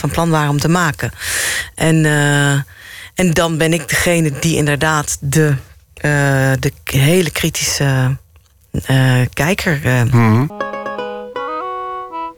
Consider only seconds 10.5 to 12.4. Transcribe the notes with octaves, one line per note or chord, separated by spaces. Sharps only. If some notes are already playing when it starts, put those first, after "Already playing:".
Already playing: G#3
C#5
C#5
C#5
B4
C#4 B4
D#4
F#4
E4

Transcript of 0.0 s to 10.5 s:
van plan waren om te maken. En, en dan ben ik degene die inderdaad de, eh, de hele kritische eh, kijker eh, Mhm.